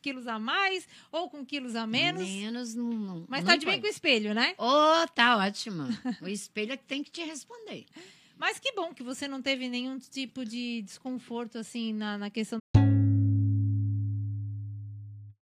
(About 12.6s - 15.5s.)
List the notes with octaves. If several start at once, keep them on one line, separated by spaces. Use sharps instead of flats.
G#2 C#4